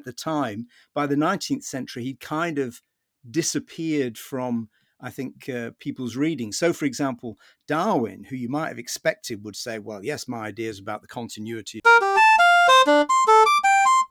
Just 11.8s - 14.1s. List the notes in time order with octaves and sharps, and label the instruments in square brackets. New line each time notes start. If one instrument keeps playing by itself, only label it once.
[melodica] A#4
G4
A5
F5
C5
D4
C6
A4
D6
G5
C6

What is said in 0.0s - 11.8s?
the time, by the 19th century he'd kind of disappeared from I think, uh, people's reading. So, for example, Darwin, who you might have expected would say, well, yes, my ideas about the continuity